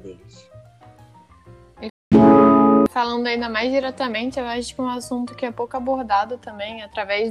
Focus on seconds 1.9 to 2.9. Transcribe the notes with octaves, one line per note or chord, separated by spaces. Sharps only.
A3 C#4 E4 G#4